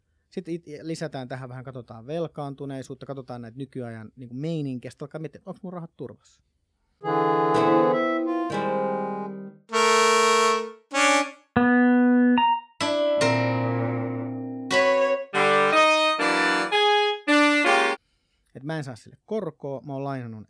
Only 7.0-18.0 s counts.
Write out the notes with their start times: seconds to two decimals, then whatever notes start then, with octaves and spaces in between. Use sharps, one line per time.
7.03 D3 E3 G#4
7.54 B3 C4 E4
7.92 E5
8.26 F4
8.50 D#3 G3 G#3 C4
9.72 A3 A#4
10.94 C#4 D4
11.57 B3
12.38 A#5
12.80 D4 E4
13.21 A#2 C4 A#4
14.71 F#4 B4 C#5 B5
15.34 D3 G3
15.73 D#4 D#5
16.20 E3 F#3 A#3 D4 B4 D5
16.72 G#4 G#5
17.28 D4
17.64 G#3 A#3 C#4 F4 G4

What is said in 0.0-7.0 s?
Sitten it- lisätään tähän vähän, katsotaan velkaantuneisuutta, katsotaan näitä nykyajan niin meininkiä, sitten alkaa miettiä, onko mun rahat turvassa.